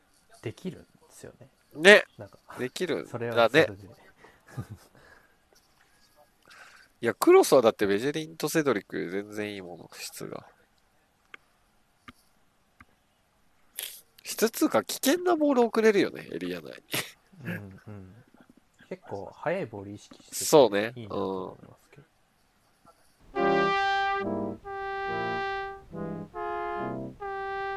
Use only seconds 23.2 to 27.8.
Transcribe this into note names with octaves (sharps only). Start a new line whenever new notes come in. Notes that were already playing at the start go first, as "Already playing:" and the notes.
E3 G3 C#4 F4 G4
G#2 G3 A#3 E4
G4
A#2 F3 A#3 E4
G2 E3 G#3
F4 G#4
C3 G3 A#3 E4
G4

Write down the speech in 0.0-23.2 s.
できるんですよね。ね、なんか、できるんそれだね。いや、クロスはだってベジェリンとセドリック全然いいもの、質が。質つうか危険なボール送れるよね、エリア内に。うんうん。結構、速いボール意識しててそうねいいなと思いますけど。